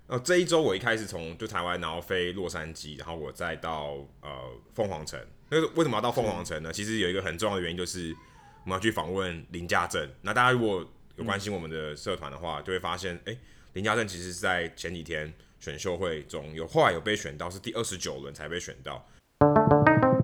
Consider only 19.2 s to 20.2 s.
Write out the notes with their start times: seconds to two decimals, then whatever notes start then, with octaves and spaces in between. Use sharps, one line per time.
19.41 D3
19.56 A3
19.71 D3
19.87 D#4
20.03 C4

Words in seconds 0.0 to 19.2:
呃，这一周我一开始从就台湾，然后飞洛杉矶，然后我再到呃凤凰城。那为什么要到凤凰城呢？其实有一个很重要的原因，就是我们要去访问林家正。那大家如果有关心我们的社团的话，就会发现，哎、欸，林家正其实是在前几天选秀会中有后来有被选到，是第二十九轮才被选到。